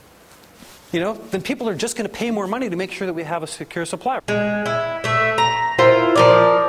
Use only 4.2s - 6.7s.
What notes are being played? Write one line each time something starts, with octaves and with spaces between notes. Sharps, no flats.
G#3
E4
A3 E5
A#5
E4 F4 A#4 C5
F3 A#4 D5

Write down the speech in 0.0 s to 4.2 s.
you know, then people are just going to pay more money to make sure that we have a secure supply.